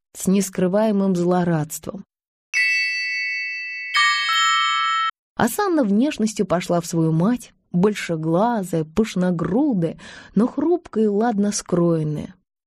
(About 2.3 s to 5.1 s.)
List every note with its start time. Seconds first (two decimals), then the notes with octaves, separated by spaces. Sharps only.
2.54 B6 C#7 E7
3.94 D6 G#6 A#6 C#7 G7
4.29 E6 G7